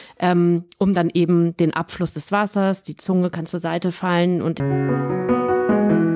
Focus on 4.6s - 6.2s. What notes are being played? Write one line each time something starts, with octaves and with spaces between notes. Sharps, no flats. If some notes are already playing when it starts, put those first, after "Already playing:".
Already playing: C#3
F#4
B3
F#3
B3
F#4
G#3
E3